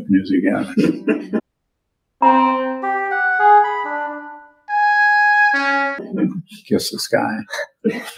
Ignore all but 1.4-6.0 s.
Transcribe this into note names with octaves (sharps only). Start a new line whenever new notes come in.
C4 A#5
G4
F#5
G#4
B5
D4
G#5
C#4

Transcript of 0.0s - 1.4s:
Music, yeah.